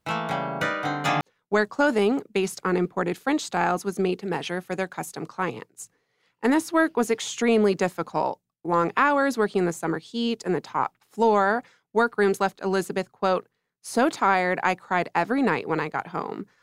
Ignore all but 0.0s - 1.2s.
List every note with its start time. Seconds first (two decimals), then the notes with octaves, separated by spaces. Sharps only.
0.06 E3 A3 A#3
0.29 C#3 G3
0.61 D#4 A#4 B4 D5
0.83 D3 C4
1.04 D3 D#3 F3 A#3 G#4 D5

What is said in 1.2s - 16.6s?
where clothing based on imported French styles was made to measure for their custom clients. And this work was extremely difficult. Long hours working in the summer heat and the top floor, workrooms left Elizabeth, quote, so tired I cried every night when I got home.